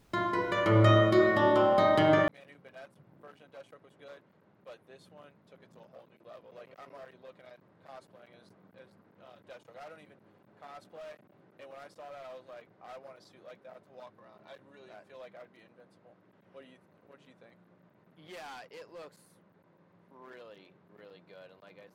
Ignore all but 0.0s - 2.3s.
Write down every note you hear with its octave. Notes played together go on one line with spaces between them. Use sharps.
F4
B4
D5
A2
D#5
F#4
D4
C4
D#4
D#3
D5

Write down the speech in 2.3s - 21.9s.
Manu Bennett's version of Deathstroke was good, but this one took it to a whole new level. Like, I'm already looking at cosplaying as, as uh, Deathstroke. I don't even cosplay, and when I saw that, I was like, I want a suit like that to walk around. I really feel like I'd be invincible. What do you What do you think? Yeah, it looks really, really good. And like I